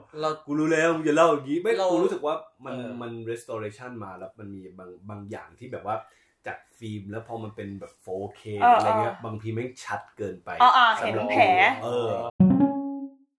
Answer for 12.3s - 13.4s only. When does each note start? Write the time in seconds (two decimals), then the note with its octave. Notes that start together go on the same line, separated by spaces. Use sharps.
12.40 F#3
12.50 C4
12.60 C#4